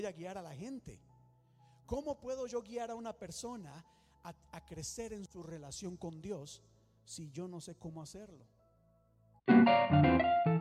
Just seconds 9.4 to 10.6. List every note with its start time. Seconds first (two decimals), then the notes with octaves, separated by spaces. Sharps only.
9.48 G3 A#3 B3 F#4 G4
9.66 C#5 D5 F5 A#5
9.90 F#2 D3 F5
10.03 E2 E3 C4 F4
10.20 E5 F5
10.46 E3 A4